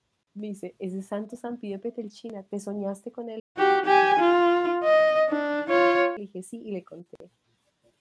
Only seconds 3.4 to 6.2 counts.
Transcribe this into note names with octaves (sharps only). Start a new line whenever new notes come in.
F#4 G4
G4 G#5
F4
D#5
D4
F4 C#5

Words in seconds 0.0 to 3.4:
Me dice, ese Santo San Pío Petelchina, ¿te soñaste con él?